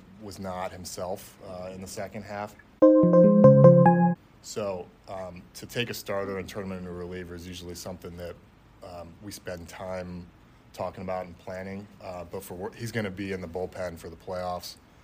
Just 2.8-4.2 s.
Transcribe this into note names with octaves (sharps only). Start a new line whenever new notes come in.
D#4 C5
F3
C5
G#3
C#3 C5
F3 C5
F3 G#5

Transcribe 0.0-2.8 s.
was not himself uh, in the second half.